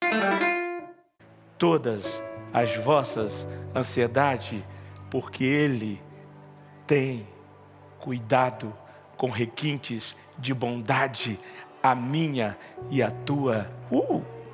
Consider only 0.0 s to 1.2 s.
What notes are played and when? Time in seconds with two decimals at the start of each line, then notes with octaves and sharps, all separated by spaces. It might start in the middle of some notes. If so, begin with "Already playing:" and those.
0.02 F4
0.12 A3
0.21 G3
0.31 E4
0.41 F4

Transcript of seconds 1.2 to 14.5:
todas as vossas ansiedades, porque ele tem cuidado com requintes de bondade a minha e a tua uh,